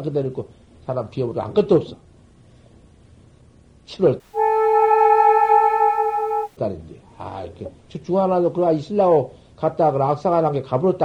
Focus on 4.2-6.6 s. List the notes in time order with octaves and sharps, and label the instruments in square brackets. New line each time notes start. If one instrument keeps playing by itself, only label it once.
[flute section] A4 G#5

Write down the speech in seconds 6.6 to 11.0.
달인데. 아, 이렇게 중 하나도 그거 있으려고 갔다가 그 악사가 난게 가버렸다